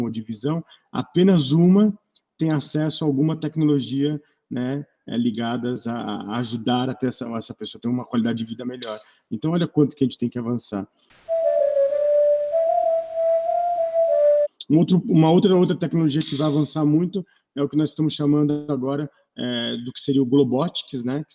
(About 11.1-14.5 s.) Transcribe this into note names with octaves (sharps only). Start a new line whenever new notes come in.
E5
D5
C#5
C#5
D5
E5
F5
E5
E5
F5
E5
D5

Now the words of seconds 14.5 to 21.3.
Um outro, uma outra, outra tecnologia que vai avançar muito é o que nós estamos chamando agora é, do que seria o Globotics, né, que